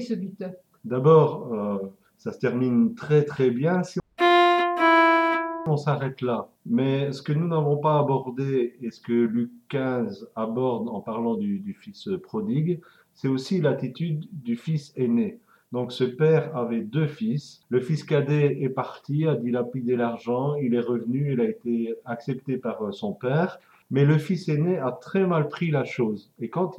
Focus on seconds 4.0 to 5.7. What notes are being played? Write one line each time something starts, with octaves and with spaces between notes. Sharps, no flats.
F4
E4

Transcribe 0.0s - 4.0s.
ce but? D'abord, euh, ça se termine très très bien si